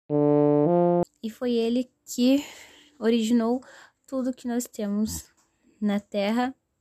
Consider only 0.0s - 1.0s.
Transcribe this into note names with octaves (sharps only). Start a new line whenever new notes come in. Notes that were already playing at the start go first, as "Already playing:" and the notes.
D3
F3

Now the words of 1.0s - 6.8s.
e foi ele que originou tudo que nós temos na Terra